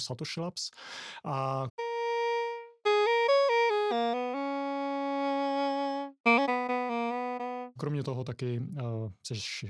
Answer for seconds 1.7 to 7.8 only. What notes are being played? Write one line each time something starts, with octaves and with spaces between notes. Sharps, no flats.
A#4
G#4
A#4
C#5
A#4
G#4
A#3
B3
C#4
A#3
C#4
B3
B3
A#3
B3
B3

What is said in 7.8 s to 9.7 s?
kromě toho taky uh, jsi